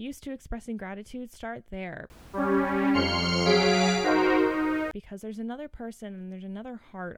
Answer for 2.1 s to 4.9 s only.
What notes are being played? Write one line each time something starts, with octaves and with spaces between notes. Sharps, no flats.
G3 C#4
F2 C6 F6 C#7
F#3 G#4 F5 B6 D7
D#4 F#4 A#4 C5
D#4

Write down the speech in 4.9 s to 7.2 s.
because there's another person and there's another heart